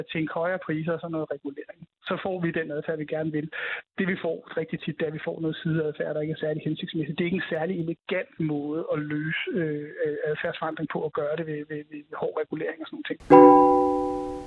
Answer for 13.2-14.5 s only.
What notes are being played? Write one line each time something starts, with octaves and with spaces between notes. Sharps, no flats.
D4 F#4 B4 G5 B5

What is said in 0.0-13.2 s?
at tænke højere priser og sådan noget regulering. Så får vi den adfærd, vi gerne vil. Det vi får rigtig tit, det er, at vi får noget sideadfærd, der ikke er særlig hensigtsmæssigt. Det er ikke en særlig elegant måde at løse øh, øh adfærdsforandring på at gøre det ved, ved, ved, hård regulering og sådan noget.